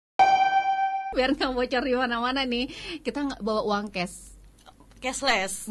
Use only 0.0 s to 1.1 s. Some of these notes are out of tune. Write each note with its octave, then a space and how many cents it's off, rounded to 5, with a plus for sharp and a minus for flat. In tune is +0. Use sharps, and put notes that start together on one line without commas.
G5 -20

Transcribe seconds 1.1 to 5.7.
biar nggak bocor di mana-mana nih, kita nggak bawa uang cash cashless.